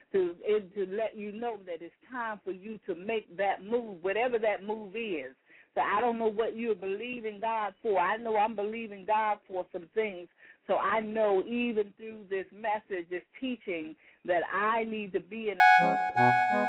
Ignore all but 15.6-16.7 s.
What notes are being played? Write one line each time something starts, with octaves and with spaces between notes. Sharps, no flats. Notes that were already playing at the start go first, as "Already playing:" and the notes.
Already playing: F#5 G#5
F3 G#3 C#4
B2 F#5 G#5
G#3 B3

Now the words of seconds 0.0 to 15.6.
to to let you know that it's time for you to make that move, whatever that move is. So I don't know what you're believing God for. I know I'm believing God for some things. So I know even through this message, this teaching, that I need to be in